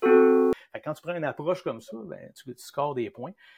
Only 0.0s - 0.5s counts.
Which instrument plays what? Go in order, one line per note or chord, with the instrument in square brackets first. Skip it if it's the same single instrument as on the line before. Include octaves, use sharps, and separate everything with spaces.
[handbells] C4 F#4 A4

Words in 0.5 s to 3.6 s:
Fait que quand tu prends une approche comme ça, ben, tu, tu scores des points.